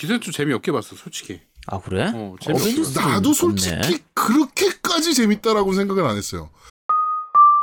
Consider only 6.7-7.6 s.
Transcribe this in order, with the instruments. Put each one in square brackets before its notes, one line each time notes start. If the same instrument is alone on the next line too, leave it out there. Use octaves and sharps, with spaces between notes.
[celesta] D#6
D6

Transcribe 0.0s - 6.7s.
기생충 재미없게 봤어, 솔직히. 아 그래? 어, 재밌었어. 어벤져스 나도 솔직히 없네. 그렇게까지 재밌다라고 생각은 안 했어요.